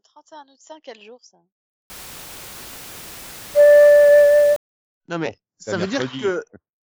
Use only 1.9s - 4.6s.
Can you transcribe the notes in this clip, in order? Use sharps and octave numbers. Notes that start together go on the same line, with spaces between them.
D5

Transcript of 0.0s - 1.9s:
31 août, c'est un quel jour ça?